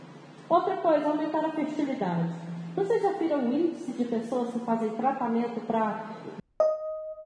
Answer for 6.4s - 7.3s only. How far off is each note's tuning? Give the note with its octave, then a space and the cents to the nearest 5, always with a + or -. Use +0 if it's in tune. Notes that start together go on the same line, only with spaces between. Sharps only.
D#5 +5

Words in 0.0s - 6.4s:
Outra coisa, aumentar a fertilidade. Vocês já viram o índice de pessoas que fazem tratamento para